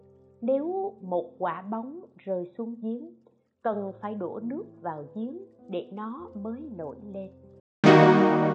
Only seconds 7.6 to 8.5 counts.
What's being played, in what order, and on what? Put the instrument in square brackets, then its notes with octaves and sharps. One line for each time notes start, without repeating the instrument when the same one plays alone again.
[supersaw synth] D#3 G3 A#3 D#4 F#4